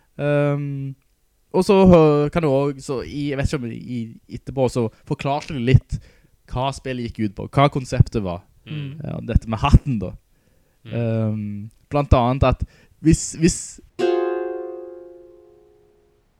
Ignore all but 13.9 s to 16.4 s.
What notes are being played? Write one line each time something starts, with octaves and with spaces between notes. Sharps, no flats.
F4 F#4 G#4 C5